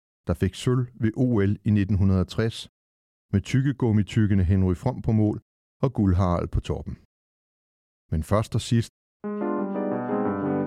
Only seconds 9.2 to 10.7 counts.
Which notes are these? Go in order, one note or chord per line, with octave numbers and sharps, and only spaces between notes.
G#3
B3 D4 F4
G3
B3 D#4 G#4 D5
B2
G#3 C4 D#4 G#4
G2
D3 G3 B3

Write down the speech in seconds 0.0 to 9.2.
der fik sølv ved OL i 1960, med tykkegummitykkende Henry From på mål og guldharald på toppen. Men først og sidst